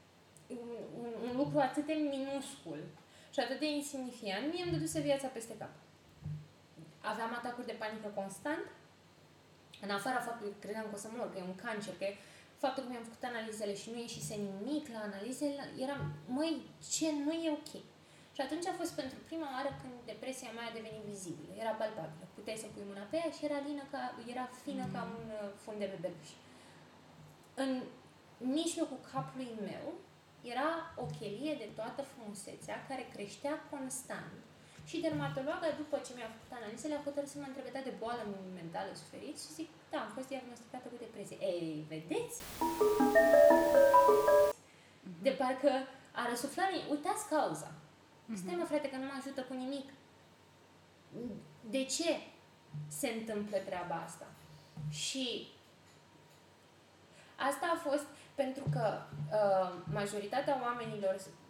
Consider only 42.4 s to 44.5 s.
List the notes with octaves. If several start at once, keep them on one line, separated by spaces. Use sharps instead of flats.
E4
G#4
D4
E5
D5
E4
C#5
B5
G#4
D5